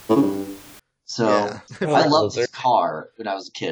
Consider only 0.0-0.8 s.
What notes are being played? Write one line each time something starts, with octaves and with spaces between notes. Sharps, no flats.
A2
C#3
G2